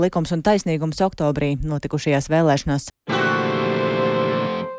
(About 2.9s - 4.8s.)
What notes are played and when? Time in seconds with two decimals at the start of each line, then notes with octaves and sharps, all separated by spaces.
3.09 F2 A#2 D3 E3 A3 F#4 G4 C5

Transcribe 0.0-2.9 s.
likums un taisnīgums oktobrī notikušajās vēlēšanās